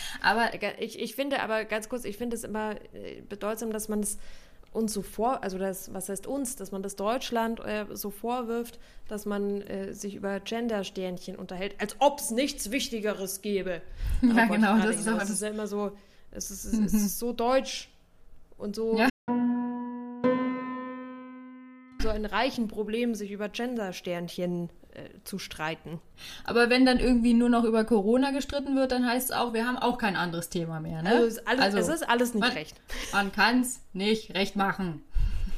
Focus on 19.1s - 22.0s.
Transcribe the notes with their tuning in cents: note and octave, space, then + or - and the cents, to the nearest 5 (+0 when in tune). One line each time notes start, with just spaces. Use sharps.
B3 -25
C4 -45